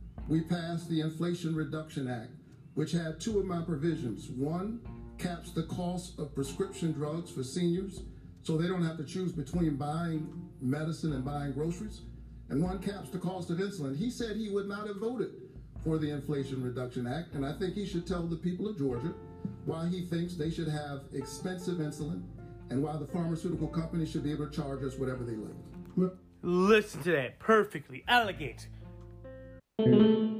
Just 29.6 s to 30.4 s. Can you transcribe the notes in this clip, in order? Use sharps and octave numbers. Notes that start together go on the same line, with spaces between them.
A3
B2
G#3
A3